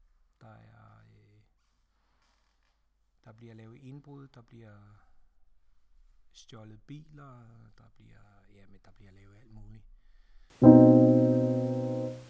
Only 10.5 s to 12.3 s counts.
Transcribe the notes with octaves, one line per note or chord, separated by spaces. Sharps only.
B2 C4 D#4